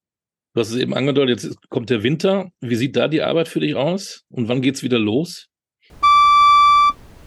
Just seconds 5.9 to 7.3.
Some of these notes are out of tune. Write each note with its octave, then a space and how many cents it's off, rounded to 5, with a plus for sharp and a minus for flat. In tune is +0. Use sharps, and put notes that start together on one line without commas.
D6 -15